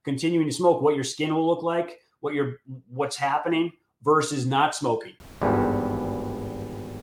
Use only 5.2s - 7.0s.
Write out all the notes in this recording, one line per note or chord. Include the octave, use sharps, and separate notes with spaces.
G#1 E2 G2